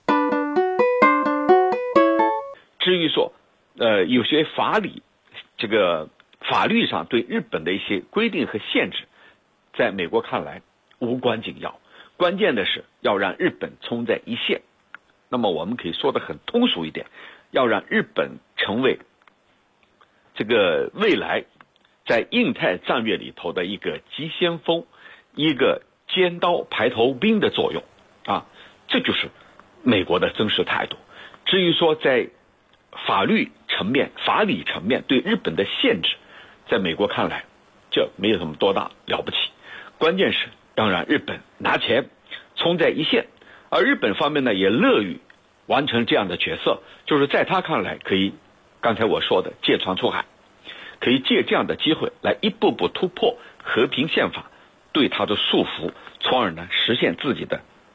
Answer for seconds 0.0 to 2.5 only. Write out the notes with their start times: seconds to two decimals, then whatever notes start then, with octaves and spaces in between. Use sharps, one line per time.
0.08 D4 B4
0.32 D4
0.56 F#4
0.79 B4
1.02 D4 C5
1.26 D4
1.49 F#4
1.72 B4
1.95 E4 C#5
2.19 A4